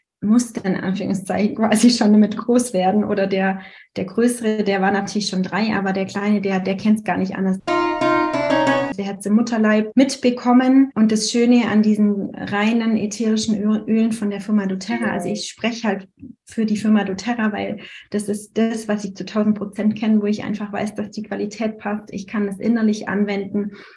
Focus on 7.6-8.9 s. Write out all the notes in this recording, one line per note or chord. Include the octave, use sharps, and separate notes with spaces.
D#4 F4
D#4 F4
D4 E4
C#4 D#4
B3 C#4